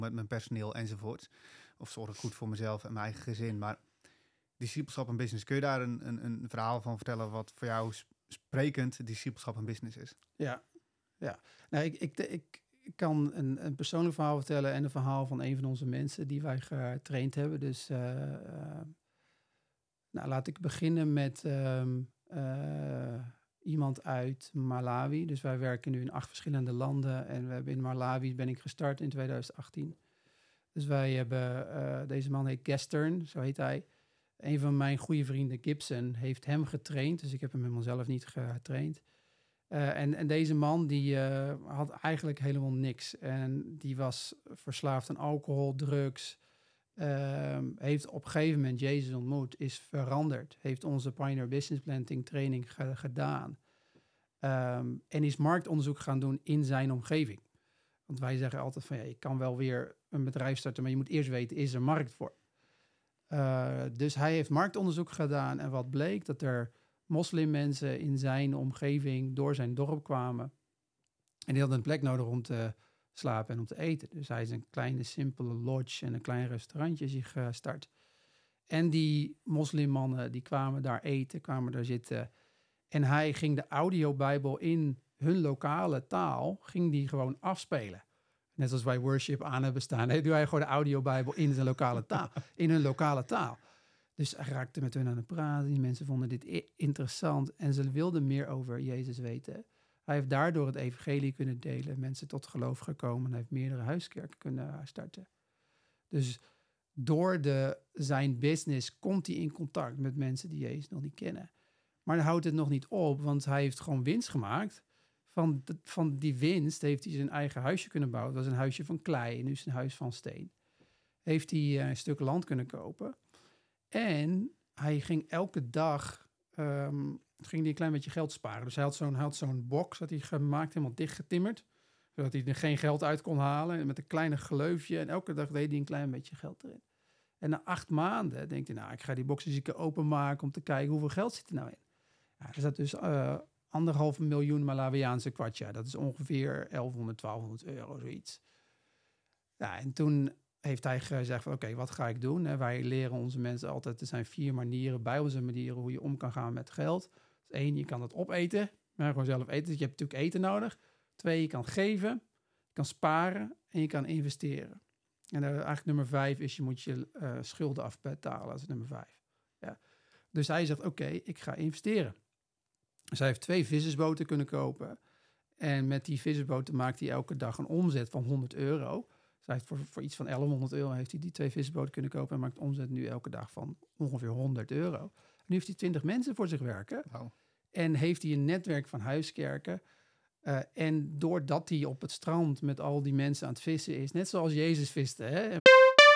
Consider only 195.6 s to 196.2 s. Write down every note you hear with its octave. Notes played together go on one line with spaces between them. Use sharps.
C5
D5